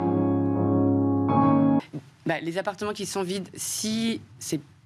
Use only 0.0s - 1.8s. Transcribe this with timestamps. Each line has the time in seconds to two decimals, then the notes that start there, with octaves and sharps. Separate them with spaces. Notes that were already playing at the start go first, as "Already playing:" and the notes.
Already playing: G#2 F3 C#4 G#5 C#6
0.55 G#2 F3 C#4
1.29 D#3 A#3 C#4 G#5 C#6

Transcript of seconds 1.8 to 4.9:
Bah, Les appartements qui sont vides, si c'est